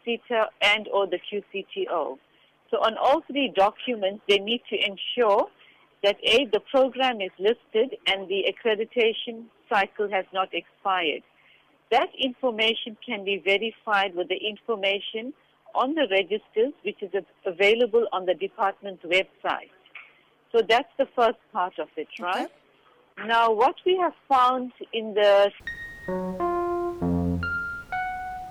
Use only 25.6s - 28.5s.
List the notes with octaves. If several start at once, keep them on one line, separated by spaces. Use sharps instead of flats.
A#6
F#3
F4
F2
F6
F#5